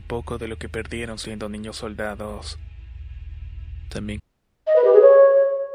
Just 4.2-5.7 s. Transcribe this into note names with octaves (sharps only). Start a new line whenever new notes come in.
D#5
B4
G4
G#4
C#5